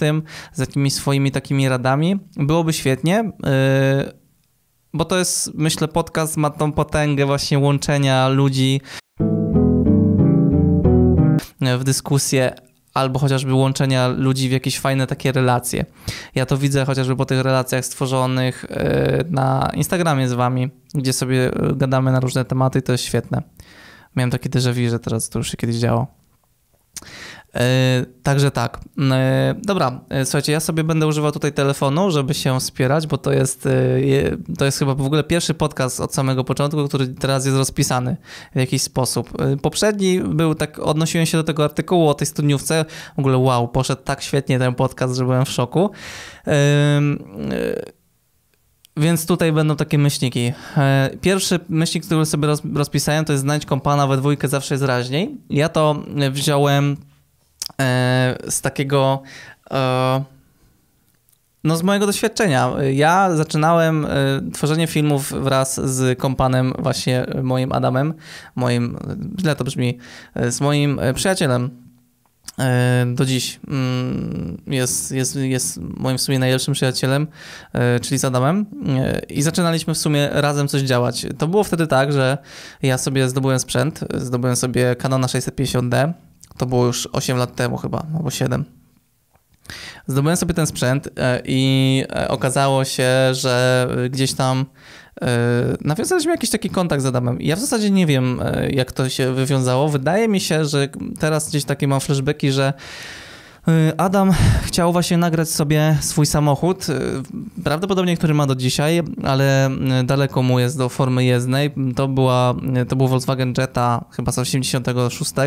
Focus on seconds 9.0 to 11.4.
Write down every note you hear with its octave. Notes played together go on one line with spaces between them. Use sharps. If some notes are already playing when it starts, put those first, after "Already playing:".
G#2 E3 A3
E2 B2 G#3 B3
G2 E3 A3 D4
C#3 E3 G3
F2 D3 G3
E2 B2 F#3 B3
C3 D#3 G3